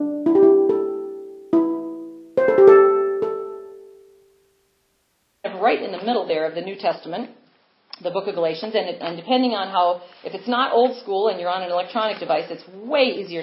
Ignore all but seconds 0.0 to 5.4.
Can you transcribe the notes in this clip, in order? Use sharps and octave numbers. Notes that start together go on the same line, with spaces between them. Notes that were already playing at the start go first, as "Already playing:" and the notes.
Already playing: D4
E4
G4
E4
A4
E4
C5
A4
G4
A4
A4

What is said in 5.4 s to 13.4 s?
of right in the middle there of the New Testament, the book of Galatians, and, and depending on how, if it's not old school and you're on an electronic device, it's way easier